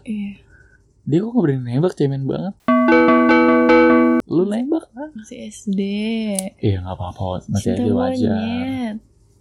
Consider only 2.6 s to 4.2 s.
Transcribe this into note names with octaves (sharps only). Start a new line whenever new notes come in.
B3
E4 B4
B3
E4 B4
B3
E4 B4
B3